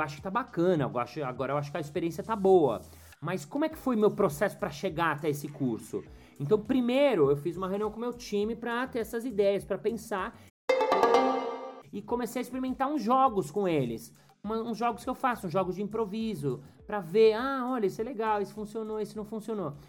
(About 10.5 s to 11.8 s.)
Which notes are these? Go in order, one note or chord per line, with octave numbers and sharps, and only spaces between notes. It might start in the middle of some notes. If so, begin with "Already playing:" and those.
C5
A4
G3
A#3
C4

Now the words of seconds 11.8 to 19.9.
e comecei a experimentar uns jogos com eles. Uma, uns jogos que eu faço, uns jogos de improviso, para ver, ah, olha, isso é legal, isso funcionou, isso não funcionou.